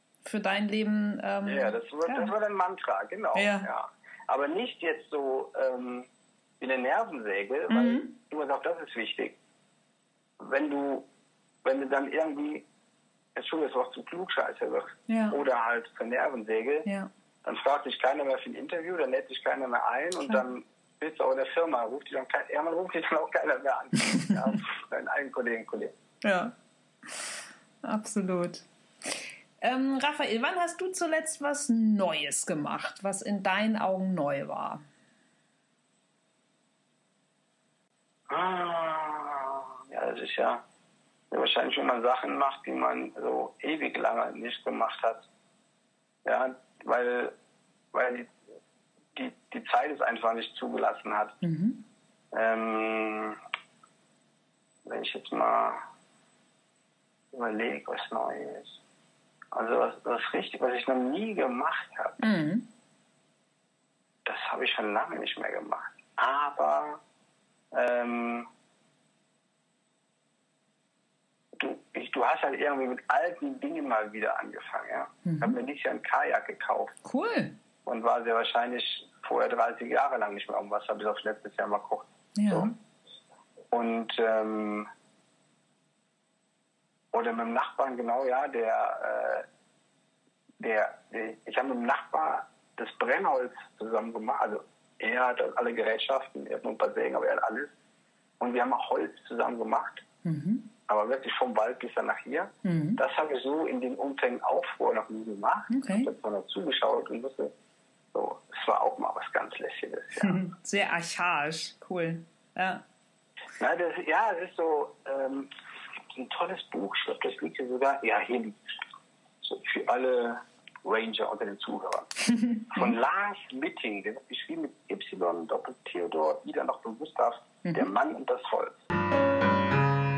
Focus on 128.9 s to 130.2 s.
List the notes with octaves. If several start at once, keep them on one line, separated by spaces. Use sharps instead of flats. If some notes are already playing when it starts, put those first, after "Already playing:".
Already playing: G2 F3
C#4
G2
C#3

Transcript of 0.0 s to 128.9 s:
für dein Leben. Ähm, ja, das war, ja. das war dein Mantra, genau. Ja. ja. Aber nicht jetzt so ähm, wie eine Nervensäge, mhm. weil du hast auch das ist wichtig. Wenn du, wenn du dann irgendwie, Entschuldigung, das Wort zu klugscheißer wirst, ja. oder halt zur Nervensäge, ja dann fragt sich keiner mehr für ein Interview, dann lädt sich keiner mehr ein und dann bist du auch in der Firma, ruft dich dann kein, ja, man ruft dich dann auch keiner mehr an. ja, deinen eigenen Kollegen, Kollegen. Ja, absolut. Ähm, Raphael, wann hast du zuletzt was Neues gemacht, was in deinen Augen neu war? Ah, ja, das ist ja, ja wahrscheinlich, wenn man Sachen macht, die man so ewig lange nicht gemacht hat. Ja, weil, weil die, die, die Zeit es einfach nicht zugelassen hat. Mhm. Ähm, wenn ich jetzt mal überlege, was Neues. Also was, was richtig, was ich noch nie gemacht habe, mhm. das habe ich schon lange nicht mehr gemacht. Aber ähm, du, hast halt irgendwie mit alten Dingen mal wieder angefangen. Ja? Mhm. Ich habe mir dieses Jahr ein Kajak gekauft. Cool. Und war sehr wahrscheinlich vorher 30 Jahre lang nicht mehr um Wasser, bis auf letztes Jahr mal kurz. Ja. So. Und ähm, oder mit dem Nachbarn, genau, ja, der, äh, der, der ich habe mit dem Nachbar das Brennholz zusammen gemacht. Also er hat alle Gerätschaften, er hat nur ein paar Sägen, aber er hat alles. Und wir haben auch Holz zusammen gemacht. Mhm. Aber wirklich vom Wald bis dann nach hier. Mhm. Das habe ich so in den Umfängen auch vorher noch nie gemacht. Okay. Ich habe noch zugeschaut und wusste, so, es war auch mal was ganz Lässiges. Ja. Sehr archaisch, cool. Ja. Na, das, ja, es ist so, ähm, es gibt ein tolles Buch, ich glaube, das liegt hier sogar, ja, hier liegt so für alle Ranger unter den Zuhörern. Von Lars Mitting, der wird geschrieben mit Y, Doppel Theodor, Ida noch Gustav, mhm. der Mann und das Volk.